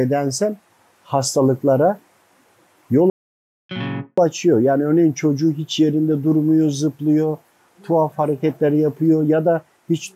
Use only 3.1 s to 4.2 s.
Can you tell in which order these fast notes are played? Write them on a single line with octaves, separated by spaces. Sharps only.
F#3 A#2 C#3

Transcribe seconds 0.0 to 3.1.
bedensel hastalıklara yol